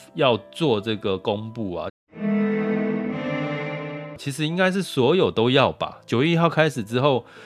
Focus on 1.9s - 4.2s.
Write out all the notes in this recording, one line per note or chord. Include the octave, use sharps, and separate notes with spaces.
D#3 E3 G#3 A3 B3
D3 D#3 C4 D4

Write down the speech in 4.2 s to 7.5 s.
其实应该是所有都要吧。九月一号开始之后，